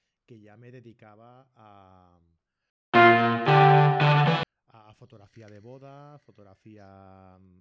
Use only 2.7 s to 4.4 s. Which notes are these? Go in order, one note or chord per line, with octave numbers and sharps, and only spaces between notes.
A#2 F4
D3 G4
D3
E3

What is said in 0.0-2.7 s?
que ya me dedicaba a,